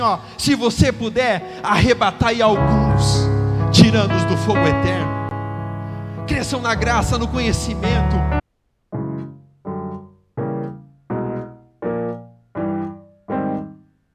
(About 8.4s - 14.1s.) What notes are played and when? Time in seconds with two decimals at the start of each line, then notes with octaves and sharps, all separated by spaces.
8.92 F#2 C#3 E3 G#3
9.65 F#2 D3 G3
10.37 C#3 E3 G3 A#3 C#4
11.10 C2 B2 G#3
11.82 A#2 F3 A#3
12.55 G2 E3 G3
13.28 G#2 D#3 G3 C4